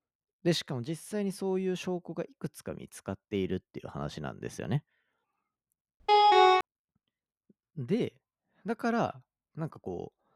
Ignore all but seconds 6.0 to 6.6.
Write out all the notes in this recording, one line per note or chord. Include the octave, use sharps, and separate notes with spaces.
G#4
F#4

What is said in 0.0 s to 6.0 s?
で、しかも実際にそういう証拠がいくつか見つかっているっていう話なんですよね。